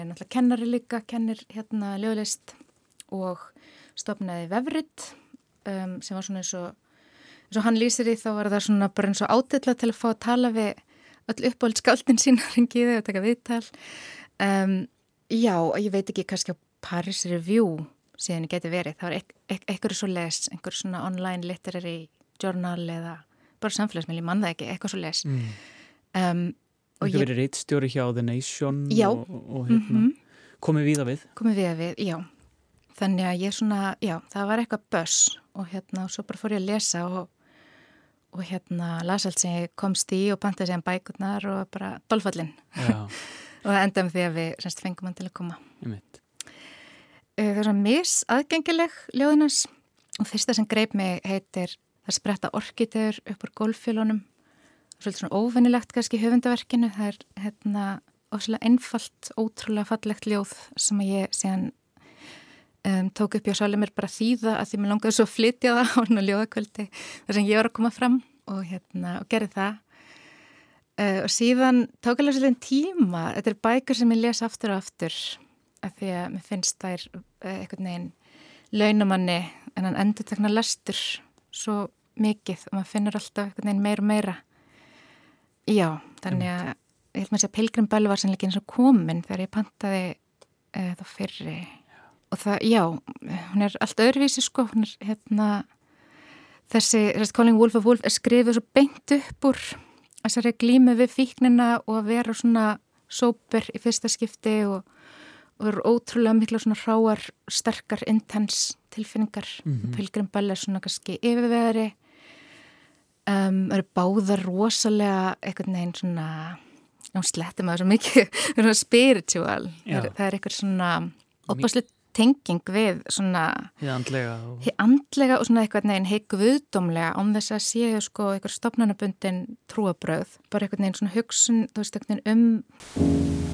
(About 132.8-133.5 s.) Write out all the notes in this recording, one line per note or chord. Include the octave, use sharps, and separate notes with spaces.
F#1 E2 C#3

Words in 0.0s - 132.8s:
er náttúrulega kennari líka, kennir hérna löglist og stopnaði vefrit um, sem var svona eins og, eins og hann lýsir í þá var það svona bara eins og átilla til að fá að tala við öll uppáhald skáldin sína ringiði og taka viðtal. Um, Já, ég veit ekki kannski á Paris Review síðan getur verið. Það var eitthvað svo les, einhver svona online literary journal eða bara samfélagsmiðl, ég mann það ekki, eitthvað svo les. Mm. Um, það verið reittstjóri hjá The Nation já, og, og hérna, mm -hmm. komið við að við. Komið við að við, já. Þannig að ég svona, já, það var eitthvað börs og hérna, og svo bara fór ég að lesa og, og hérna, las allt sem ég komst í og pantaði sér bækurnar og bara dolfallin. og það endaði með því að við semst fengum hann til að koma. Ég mitt. Eh, er svona misaðgengileg ljóðinans og fyrsta sem greip mig heitir Það spretta orkitegur upp úr golffélunum svolítið svona óvennilegt kannski höfundaverkinu. Það er hérna óslulega einfalt, ótrúlega fallegt ljóð sem ég síðan um, tók upp hjá Sálimir bara þýða að því mér langaði svo að flytja það á svona ljóðakvöldi þar sem ég var að koma fram og hérna og gerði það. Uh, og síðan tók alveg svolítið tíma. Þetta er bækur sem ég les aftur og aftur að því að mér finnst þær eh, einhvern veginn launamanni en hann endur tekna lestur svo mikið og maður finnur alltaf einhvern veginn meira og meira. Já, þannig að ég held maður að segja Pilgrim Böll var sannleikin svo komin þegar ég pantaði uh, þá fyrri. Og það, já, hún er allt öðruvísi sko, hún er hérna þessi, þessi Calling Wolf of Wolf er skrifið svo beint upp úr þessari glímu við fíknina og að vera svona sóper í fyrsta skipti og, og eru ótrúlega mikla svona hráar, sterkar, intens tilfinningar. Mm -hmm. Pilgrim Bell er svona kannski yfirvegari um, eru báðar rosalega eitthvað neginn svona ná slettum að það er svo mikið spiritual, það er, það er eitthvað svona opaslut tenging við svona hið andlega og, andlega og svona eitthvað neginn heiku viðdómlega án þess að séu sko eitthvað stopnarnabundin trúabröð bara eitthvað neginn svona hugsun veist, um